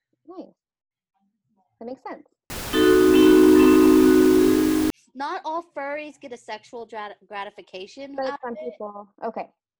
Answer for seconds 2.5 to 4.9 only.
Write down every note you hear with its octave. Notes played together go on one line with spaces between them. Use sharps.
C4 D#4 F#4 A4
C4 D#4 F#4 A4
C4 D#4 F#4 A4
C4 D#4 F#4 A4
C4 D#4 G#4